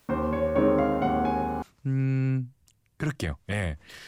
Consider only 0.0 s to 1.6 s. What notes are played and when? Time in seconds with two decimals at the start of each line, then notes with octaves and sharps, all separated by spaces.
0.09 D#2 C5
0.33 C#5
0.55 D#3 G#3 C4 D#4 C#5
0.78 F5
1.02 D#2 F#5
1.25 G#5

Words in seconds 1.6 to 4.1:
음 그럴게요. 예.